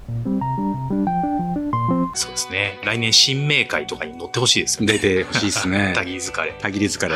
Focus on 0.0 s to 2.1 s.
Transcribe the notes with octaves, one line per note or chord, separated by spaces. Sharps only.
A#2
G3 C4
C3 A#5
G3 D4
C3
G3 D4
F3 G5
D4
F3
D4
A#2 C6
F3 C4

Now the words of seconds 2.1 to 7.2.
そうですね。来年新明会とかに乗ってほしいですよね。出てほしいですね。たぎり疲れ。たぎり疲れ。